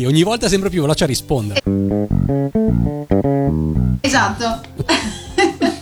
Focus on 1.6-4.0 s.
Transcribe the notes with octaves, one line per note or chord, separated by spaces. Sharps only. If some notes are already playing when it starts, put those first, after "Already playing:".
G2
G#2
F#1
C#3
A3
A#1
D3
G2
C#3
D#2
B1